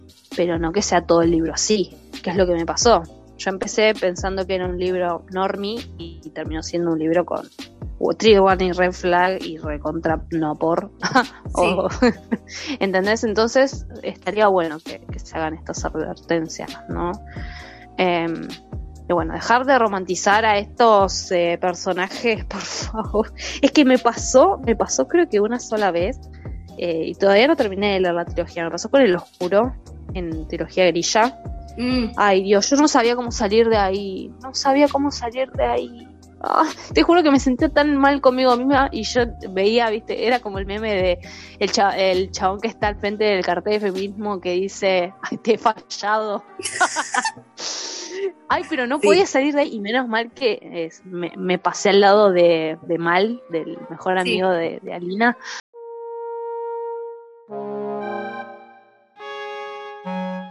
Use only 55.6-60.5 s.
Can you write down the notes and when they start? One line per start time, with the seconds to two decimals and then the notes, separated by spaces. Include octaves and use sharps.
55.75 A#4
57.49 C#3 G#3
58.01 A#2 G5
59.18 G#4 C#5
60.06 F#3 G#5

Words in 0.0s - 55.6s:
pero no que sea todo el libro así, que es lo que me pasó. Yo empecé pensando que era un libro normie y, terminó siendo un libro con trigger warning, red flag y recontra no por. O- ¿Entendés? Entonces estaría bueno que, que se hagan estas advertencias, ¿no? Em, y bueno, dejar de romantizar a estos eh, personajes, por favor. Es que me pasó, me pasó creo que una sola vez, eh, y todavía no terminé de leer la trilogía, me pasó con El Oscuro, en trilogía grilla. Mm, Ay, Dios, yo no sabía cómo salir de ahí. No sabía cómo salir de ahí. Ah, te juro que me sentía tan mal conmigo misma y yo veía, viste, era como el meme de el, cha- el chabón que está al frente del cartel de feminismo que dice, ay, te he fallado. ay, pero no Sí. podía salir de ahí y menos mal que es, me, me pasé al lado de, de Mal, del mejor Sí. amigo de, de Alina.